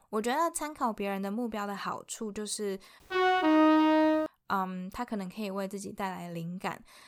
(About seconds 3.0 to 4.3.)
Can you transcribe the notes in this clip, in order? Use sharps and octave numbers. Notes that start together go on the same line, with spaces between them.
F#4
D#4